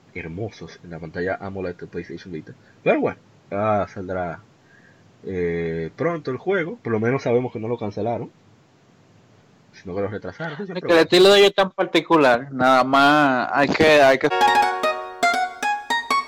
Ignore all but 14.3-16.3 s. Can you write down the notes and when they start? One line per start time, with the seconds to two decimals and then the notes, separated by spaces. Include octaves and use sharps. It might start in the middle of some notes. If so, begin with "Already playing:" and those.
Already playing: F#4 A#4 C#5
14.41 G#5
14.48 A#5
14.55 G#5
14.62 F#5
14.83 D#5
15.23 F5
15.34 F#5
15.63 G#5
15.90 A#5
16.10 C#6